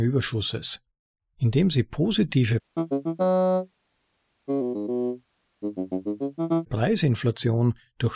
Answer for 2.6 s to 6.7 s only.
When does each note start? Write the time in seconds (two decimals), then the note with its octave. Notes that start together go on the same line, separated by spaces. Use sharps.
2.77 E3
2.91 C#3
3.05 E3
3.19 F#3
4.48 C#3
4.62 B2
4.74 G#2
4.88 B2
5.63 G#2
5.77 F#2
5.91 F#2
6.06 G#2
6.20 C#3
6.39 E3
6.50 E3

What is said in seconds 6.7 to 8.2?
Preisinflation durch